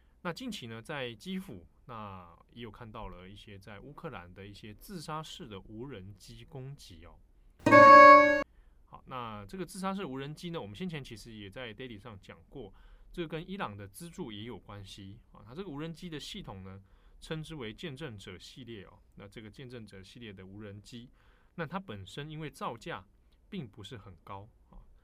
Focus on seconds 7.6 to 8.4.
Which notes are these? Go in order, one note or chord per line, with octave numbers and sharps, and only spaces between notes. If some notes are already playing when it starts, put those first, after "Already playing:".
D#4
D4 C#5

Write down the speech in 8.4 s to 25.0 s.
好，那这个自杀式无人机呢，我们先前其实也在 Daily 上讲过，这个跟伊朗的资助也有关系啊。它这个无人机的系统呢，称之为见证者系列哦。那这个见证者系列的无人机，那它本身因为造价并不是很高啊，